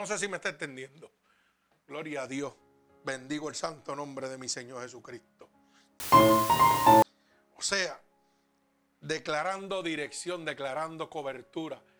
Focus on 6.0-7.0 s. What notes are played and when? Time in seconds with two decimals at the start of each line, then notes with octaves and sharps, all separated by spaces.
6.12 A2 C6
6.50 A#5
6.59 C6
6.71 A#5
6.86 A2 A5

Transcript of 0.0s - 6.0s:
No sé si me está entendiendo. Gloria a Dios. Bendigo el santo nombre de mi Señor Jesucristo.